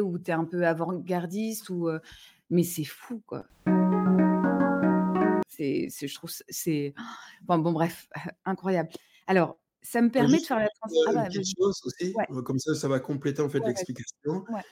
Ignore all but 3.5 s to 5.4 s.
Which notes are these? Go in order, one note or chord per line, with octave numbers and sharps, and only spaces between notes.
F#3 D#4
G#4
F#3
D#4
A#3 C#4
C#4
F#3 D#4
F#4
G#3 D#4